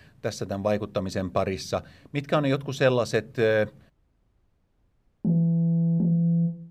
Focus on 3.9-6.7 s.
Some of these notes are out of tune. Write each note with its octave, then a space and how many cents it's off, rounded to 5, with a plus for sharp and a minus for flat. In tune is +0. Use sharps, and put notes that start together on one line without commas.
E3 +20
E3 +35